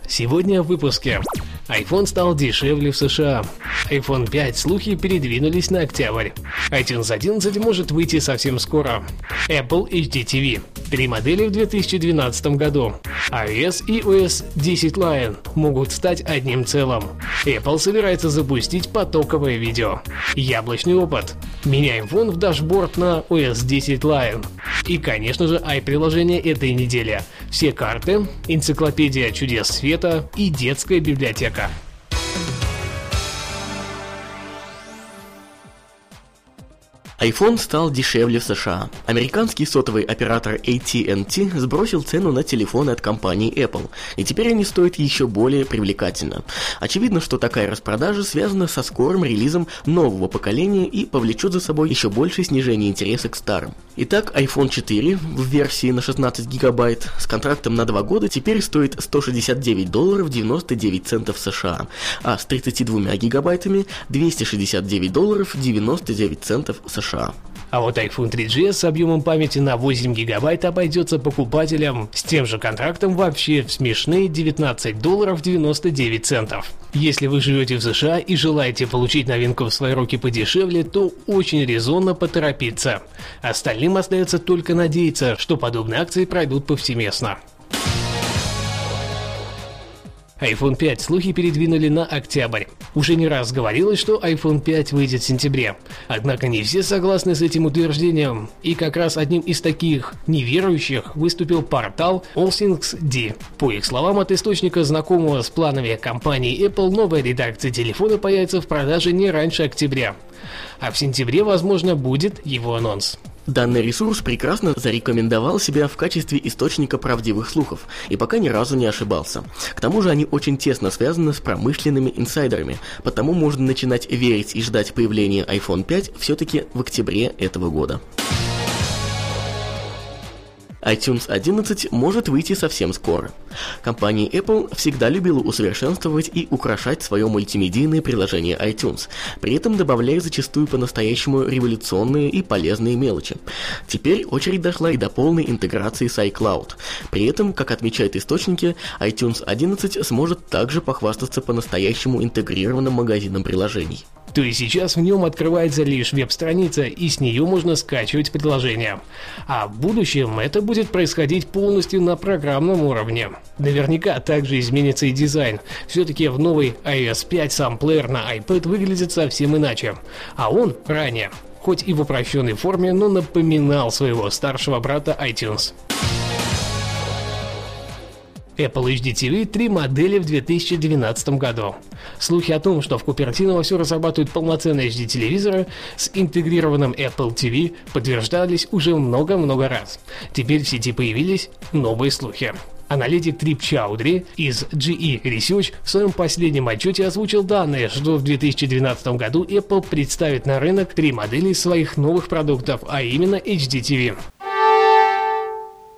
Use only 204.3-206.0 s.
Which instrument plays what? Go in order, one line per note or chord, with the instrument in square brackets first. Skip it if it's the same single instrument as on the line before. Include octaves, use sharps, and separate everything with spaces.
[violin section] G4 A4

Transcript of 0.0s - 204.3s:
Сегодня в выпуске. iPhone стал дешевле в США. iPhone 5 слухи передвинулись на октябрь. iTunes 11 может выйти совсем скоро. Apple HD TV. Три модели в 2012 году. iOS и OS 10 Lion могут стать одним целым. Apple собирается запустить потоковое видео. Яблочный опыт. Меняем фон в дашборд на OS 10 Lion. И, конечно же, i-приложение этой недели. Все карты, энциклопедия чудес света и детская библиотека. iPhone стал дешевле в США. Американский сотовый оператор AT&T сбросил цену на телефоны от компании Apple, и теперь они стоят еще более привлекательно. Очевидно, что такая распродажа связана со скорым релизом нового поколения и повлечет за собой еще большее снижение интереса к старым. Итак, iPhone 4 в версии на 16 гигабайт с контрактом на 2 года теперь стоит 169 долларов 99 центов США, а с 32 гигабайтами 269 долларов 99 центов США. США. А вот iPhone 3GS с объемом памяти на 8 гигабайт обойдется покупателям с тем же контрактом вообще в смешные 19 долларов 99 центов. Если вы живете в США и желаете получить новинку в свои руки подешевле, то очень резонно поторопиться. Остальным остается только надеяться, что подобные акции пройдут повсеместно iPhone 5 слухи передвинули на октябрь. Уже не раз говорилось, что iPhone 5 выйдет в сентябре. Однако не все согласны с этим утверждением. И как раз одним из таких неверующих выступил портал AllThingsD. По их словам, от источника знакомого с планами компании Apple новая редакция телефона появится в продаже не раньше октября. А в сентябре, возможно, будет его анонс. Данный ресурс прекрасно зарекомендовал себя в качестве источника правдивых слухов и пока ни разу не ошибался. К тому же они очень тесно связаны с промышленными инсайдерами, потому можно начинать верить и ждать появления iPhone 5 все-таки в октябре этого года iTunes 11 может выйти совсем скоро. Компания Apple всегда любила усовершенствовать и украшать свое мультимедийное приложение iTunes, при этом добавляя зачастую по-настоящему революционные и полезные мелочи. Теперь очередь дошла и до полной интеграции с iCloud. При этом, как отмечают источники, iTunes 11 сможет также похвастаться по-настоящему интегрированным магазином приложений то и сейчас в нем открывается лишь веб-страница, и с нее можно скачивать приложения. А в будущем это будет происходить полностью на программном уровне. Наверняка также изменится и дизайн. Все-таки в новый iOS 5 сам плеер на iPad выглядит совсем иначе. А он ранее, хоть и в упрощенной форме, но напоминал своего старшего брата iTunes. Apple HD три модели в 2012 году. Слухи о том, что в Купертино вовсю разрабатывают полноценные HD-телевизоры с интегрированным Apple TV, подтверждались уже много-много раз. Теперь в сети появились новые слухи. Аналитик Трип Чаудри из GE Research в своем последнем отчете озвучил данные, что в 2012 году Apple представит на рынок три модели своих новых продуктов, а именно HD TV.